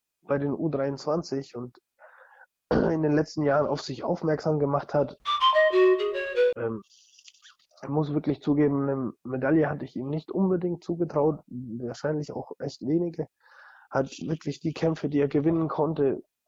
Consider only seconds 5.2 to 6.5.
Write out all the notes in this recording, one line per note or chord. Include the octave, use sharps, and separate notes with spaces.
D6
C6
D#5
F#4
G#4
C#5
B4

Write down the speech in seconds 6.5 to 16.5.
Ähm, er muss wirklich zugeben, eine Medaille hatte ich ihm nicht unbedingt zugetraut, wahrscheinlich auch echt wenige. Hat wirklich die Kämpfe, die er gewinnen konnte,